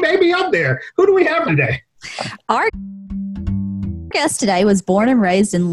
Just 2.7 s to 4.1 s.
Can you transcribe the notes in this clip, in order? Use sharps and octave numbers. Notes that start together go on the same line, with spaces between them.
G3
G3
E2
G2
E2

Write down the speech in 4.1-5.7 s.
guest today was born and raised in